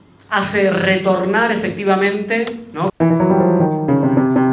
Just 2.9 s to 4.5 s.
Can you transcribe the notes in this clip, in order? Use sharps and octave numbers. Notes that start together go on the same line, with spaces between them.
E3
E3
F#3
G3
F3
D#3
C#3
C3
C3
C3